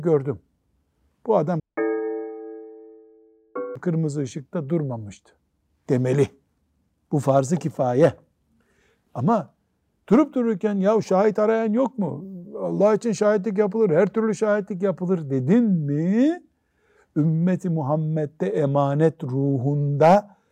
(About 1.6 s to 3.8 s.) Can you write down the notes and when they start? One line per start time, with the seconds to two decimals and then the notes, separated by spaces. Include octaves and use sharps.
1.77 E4 A4 D5 G5
3.55 C#4 G4 B4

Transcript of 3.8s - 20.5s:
kırmızı ışıkta durmamıştı demeli. Bu farz-ı kifaye. Ama durup dururken ya şahit arayan yok mu? Allah için şahitlik yapılır, her türlü şahitlik yapılır dedin mi? ümmeti Muhammed'de emanet ruhunda